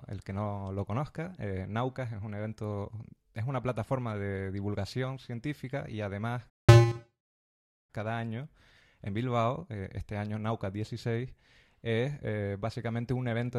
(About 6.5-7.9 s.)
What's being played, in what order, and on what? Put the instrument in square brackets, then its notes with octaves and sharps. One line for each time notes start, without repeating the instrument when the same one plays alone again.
[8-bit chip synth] A#2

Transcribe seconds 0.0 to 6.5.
el que no lo conozca. Eh, Naucas es un evento, es una plataforma de divulgación científica y además